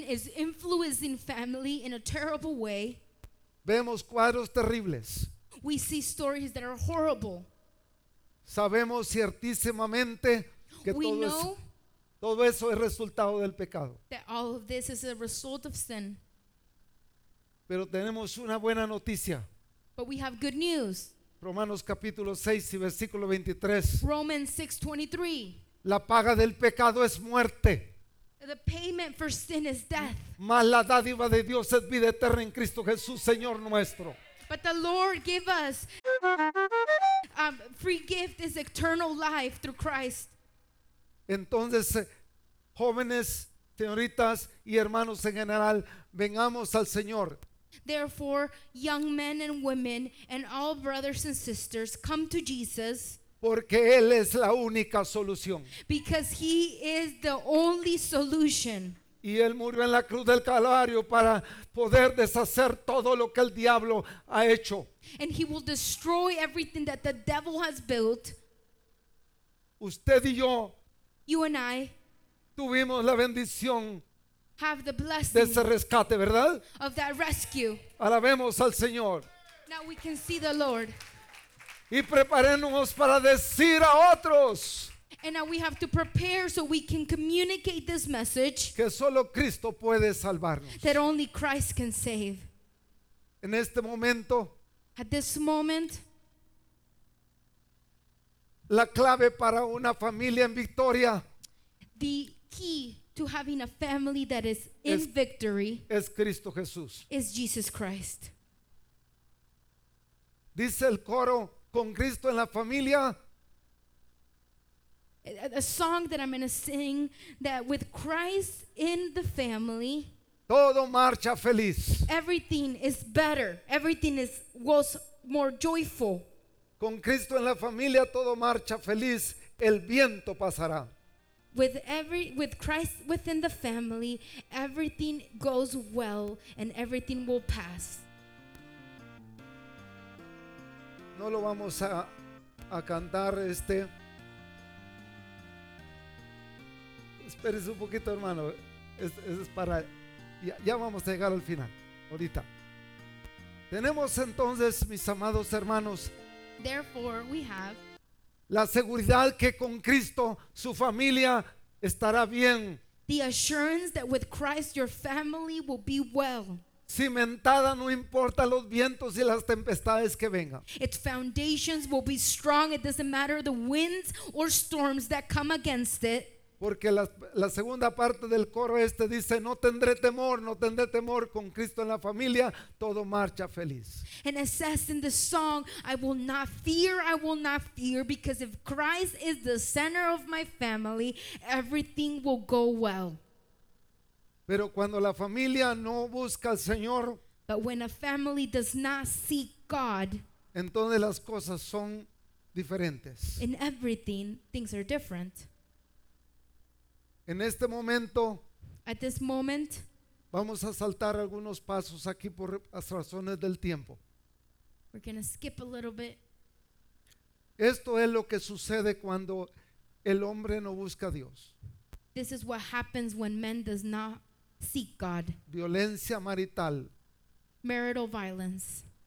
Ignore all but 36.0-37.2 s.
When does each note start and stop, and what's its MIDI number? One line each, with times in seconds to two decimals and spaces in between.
36.05 36.16 72
36.22 36.36 66
36.38 36.49 63
36.55 36.66 67
36.71 36.83 70
36.87 37.00 75
37.00 37.16 79